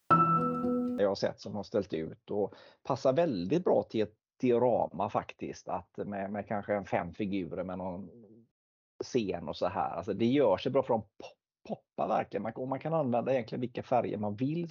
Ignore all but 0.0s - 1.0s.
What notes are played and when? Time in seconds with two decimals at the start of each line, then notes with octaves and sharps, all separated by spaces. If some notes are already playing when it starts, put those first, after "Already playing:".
0.10 E3 E6
0.37 B3
0.63 B3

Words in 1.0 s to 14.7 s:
jag har sett som har ställt ut och passar väldigt bra till ett diorama faktiskt. Att med, med kanske en fem figurer med någon scen och så här. Alltså det gör sig bra för de poppar verkligen. Man, och man kan använda egentligen vilka färger man vill